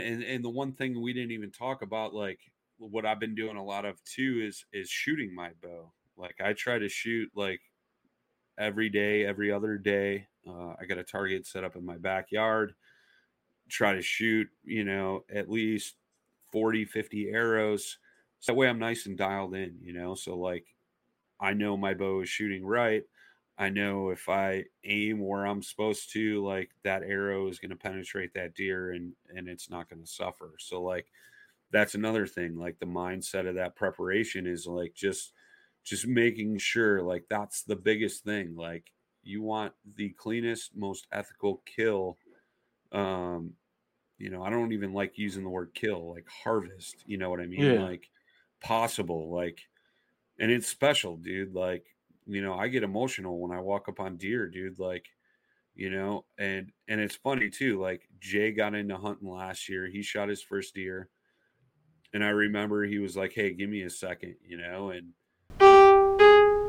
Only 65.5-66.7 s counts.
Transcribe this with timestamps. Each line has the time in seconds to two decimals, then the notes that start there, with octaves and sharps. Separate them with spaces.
65.61 G4
66.19 G#4